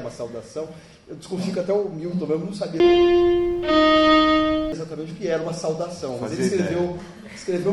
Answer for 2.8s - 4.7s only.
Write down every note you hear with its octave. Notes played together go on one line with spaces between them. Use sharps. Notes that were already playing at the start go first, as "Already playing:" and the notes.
Already playing: F4
D#4